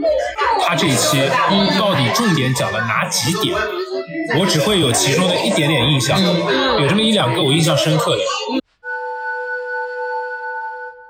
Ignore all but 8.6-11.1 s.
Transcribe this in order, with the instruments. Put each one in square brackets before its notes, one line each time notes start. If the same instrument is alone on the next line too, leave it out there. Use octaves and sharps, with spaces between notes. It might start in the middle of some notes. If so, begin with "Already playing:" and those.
[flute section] B4 A5 F#6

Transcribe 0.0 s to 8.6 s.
他这一期到底重点讲了哪几点，我只会有其中的一点点印象，有这么一两个我印象深刻的，